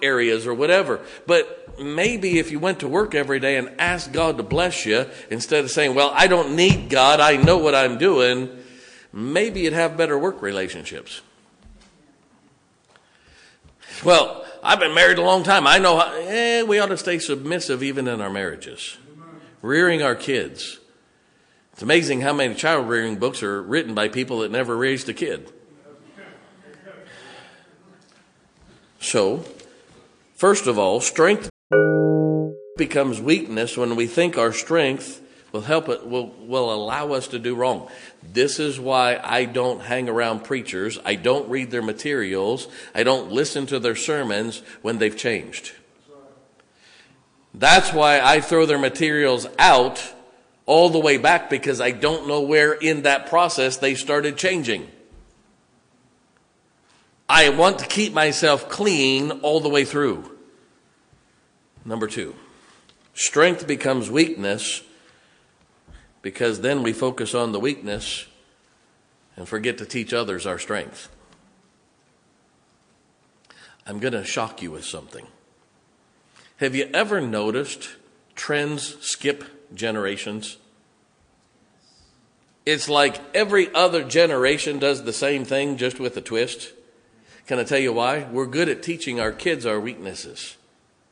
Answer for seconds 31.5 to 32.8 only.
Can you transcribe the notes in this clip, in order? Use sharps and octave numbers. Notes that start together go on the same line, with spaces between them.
D#3 G#4 C5